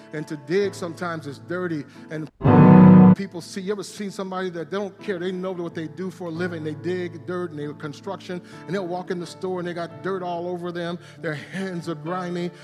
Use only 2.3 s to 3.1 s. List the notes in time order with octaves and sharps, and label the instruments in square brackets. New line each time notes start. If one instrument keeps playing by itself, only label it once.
[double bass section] A2 D3 D#3 F#3 B3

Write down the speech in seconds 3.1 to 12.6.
people see, you ever seen somebody that they don't care? They know what they do for a living. They dig dirt and they construction, and they'll walk in the store and they got dirt all over them. Their hands are grimy.